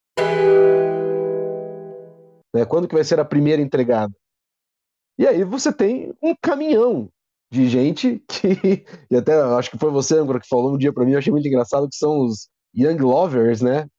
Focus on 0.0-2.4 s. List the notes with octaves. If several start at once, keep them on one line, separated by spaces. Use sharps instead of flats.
E3 G#3 G4 B4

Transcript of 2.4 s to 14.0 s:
Né? Quando que vai ser a primeira entregada? E aí você tem um caminhão de gente que, e até acho que foi você, Angro, que falou um dia para mim, eu achei muito engraçado, que são os Young Lovers, né?